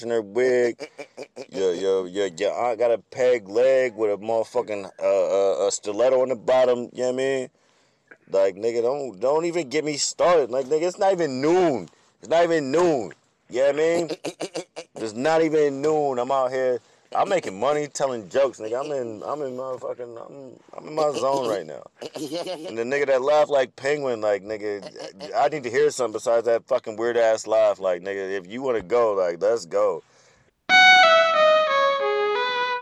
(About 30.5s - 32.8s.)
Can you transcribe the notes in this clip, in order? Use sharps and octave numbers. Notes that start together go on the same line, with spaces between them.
F#5
E5
D#5
C#5
G#4
B4